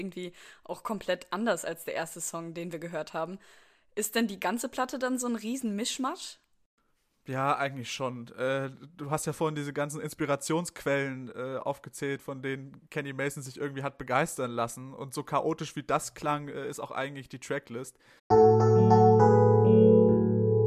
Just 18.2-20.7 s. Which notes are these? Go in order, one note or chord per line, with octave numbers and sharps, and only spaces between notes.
A2 F#4 A4
F#4 A4
F#3 A3
F#4 A4
A2 G#4 B4
F#3 A3
A2